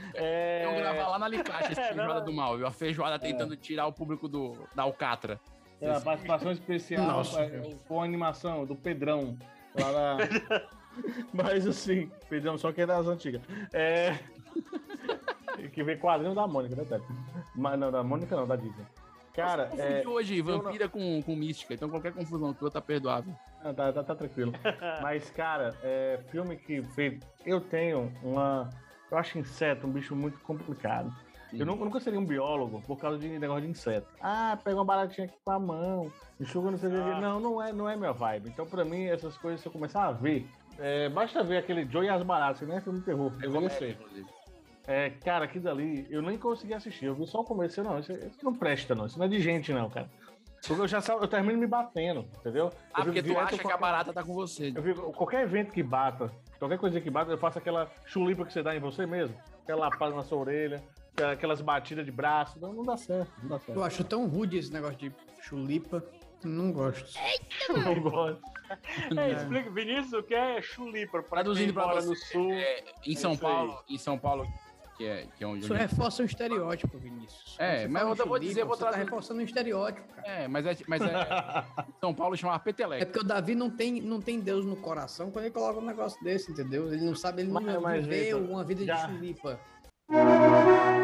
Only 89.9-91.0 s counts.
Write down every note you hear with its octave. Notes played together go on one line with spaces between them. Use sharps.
B2 D#4
E4
B2 D#4
E4
B2 F#4